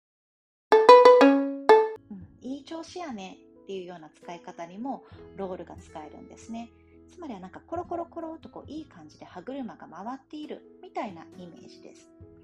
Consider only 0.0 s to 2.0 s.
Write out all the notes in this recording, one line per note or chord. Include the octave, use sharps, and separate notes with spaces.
A4
B4
B4
C#4
A4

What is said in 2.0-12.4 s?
うん、いい調子やねっていうような使い方にもロールが使えるんですね。つまりはなんかコロコロコロとこういい感じで歯車が回っているみたいなイメージです。